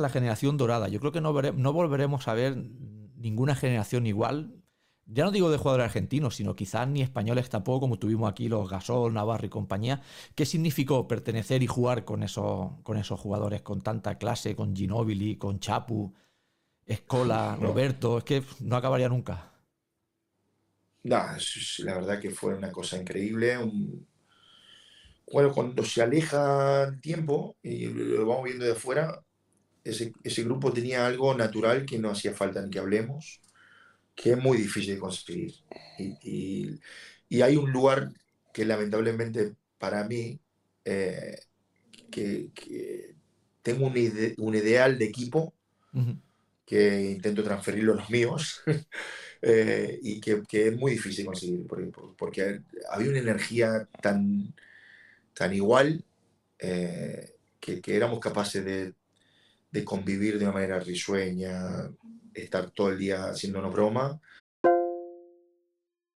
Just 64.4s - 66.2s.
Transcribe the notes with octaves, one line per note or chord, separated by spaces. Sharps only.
F4 C5 F5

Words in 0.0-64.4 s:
la generación dorada. Yo creo que no, no volveremos a ver ninguna generación igual ya no digo de jugadores argentinos, sino quizás ni españoles tampoco, como tuvimos aquí los Gasol, Navarro y compañía. ¿Qué significó pertenecer y jugar con esos, con esos jugadores con tanta clase, con Ginobili, con Chapu, Escola, Roberto? Es que no acabaría nunca. la verdad que fue una cosa increíble. Bueno, cuando se aleja el tiempo y lo vamos viendo de afuera, ese, ese grupo tenía algo natural que no hacía falta ni que hablemos que es muy difícil de conseguir. Y, y, hay un lugar que lamentablemente para mí, eh, que, que, tengo un, un, ideal de equipo que intento transferirlo a los míos eh, y que, que, es muy difícil conseguir, porque, porque, había una energía tan, tan igual, eh, que, que, éramos capaces de, de, convivir de una manera risueña, estar todo el día haciendo broma,